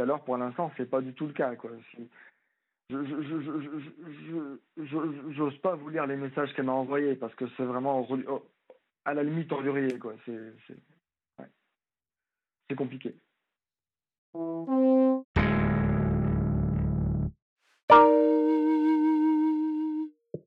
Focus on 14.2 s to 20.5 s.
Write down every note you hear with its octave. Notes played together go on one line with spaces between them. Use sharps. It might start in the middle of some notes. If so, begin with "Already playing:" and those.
E3
C4
D1 D#2 G#3
D#4 A#4 D5